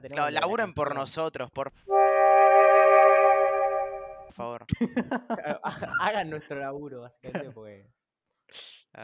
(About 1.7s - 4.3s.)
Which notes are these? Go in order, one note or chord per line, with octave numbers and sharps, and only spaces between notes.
G4 C#5 D#5 G5